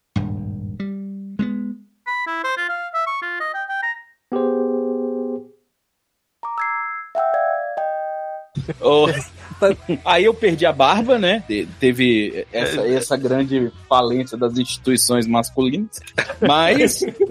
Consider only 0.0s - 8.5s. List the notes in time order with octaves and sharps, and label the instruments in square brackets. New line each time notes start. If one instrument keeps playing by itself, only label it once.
[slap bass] D#1 G#1 G2
G3
G#3 A3 B3
[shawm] B5
E4
C5
F4
F5
E5
C#6
F4
D#5
G5
G5
A#5
[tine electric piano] B3 G4 G#4 C5
[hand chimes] A#5 D6
E6 G#6 C7
E5 F#5 G5 E6
D5 F5 G#6
D#5 G5